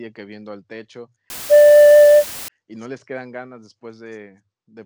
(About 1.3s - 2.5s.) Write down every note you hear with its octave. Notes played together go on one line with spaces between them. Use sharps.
D5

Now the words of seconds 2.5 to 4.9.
y no les quedan ganas después de, de